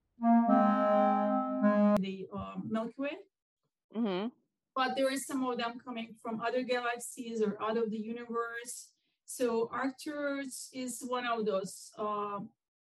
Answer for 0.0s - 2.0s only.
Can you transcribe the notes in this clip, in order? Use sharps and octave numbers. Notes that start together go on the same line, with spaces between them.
A#3
G#3 C4
G#3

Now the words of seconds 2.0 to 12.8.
the uh, Milky Way. Mm-hmm. But there is some of them coming from other galaxies or out of the universe. So Arcturus is one of those uh,